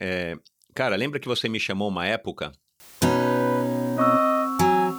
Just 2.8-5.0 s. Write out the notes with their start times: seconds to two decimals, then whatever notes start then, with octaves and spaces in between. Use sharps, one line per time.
3.02 B2 C#4 D#4 B4
3.97 C4 D#5 C#6 E6
4.59 F#3 G#5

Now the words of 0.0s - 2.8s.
É, cara, lembra que você me chamou uma época